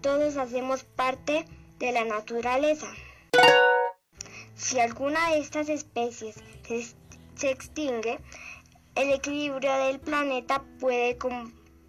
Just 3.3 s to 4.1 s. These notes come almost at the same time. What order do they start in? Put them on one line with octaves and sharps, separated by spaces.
B4 F#5 A#5 C#5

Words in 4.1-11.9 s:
Si alguna de estas especies se, extingue, el equilibrio del planeta puede